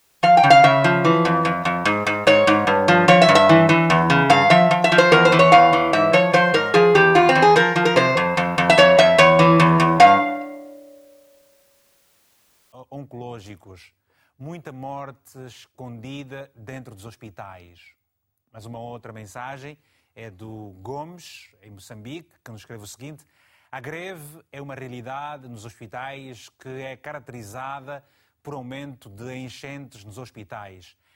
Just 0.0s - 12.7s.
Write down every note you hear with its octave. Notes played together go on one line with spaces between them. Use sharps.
F3 F5
G5
C#3
F5
C#3 E5
F3
E3
F2
F2
F2
G#2
G#2
G#2 C#5
G#2
G2
F3
F3 C#5
E5
G2
E5
E3
E3
E2
C#3
G2 F5
F3 E5
F3
E5
F3
C5
E2 A#4
C5
E3
C#5
E2 F5
E3
G#2 E5
F3 C#5
F3 C5
G#2 A#4
F3 G#4
E2 G4
E2 F4
C4
E2
G#4
F3 A#4
F3
A#4
C3 C5
F2
F2
F2
E5
F2 C#5
F2 E5
E2 C#5
E3
E2
E2
G2 F5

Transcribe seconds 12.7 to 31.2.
oncológicos. Muita morte escondida dentro dos hospitais. Mas uma outra mensagem é do Gomes, em Moçambique, que nos escreve o seguinte: a greve é uma realidade nos hospitais que é caracterizada por aumento de enchentes nos hospitais.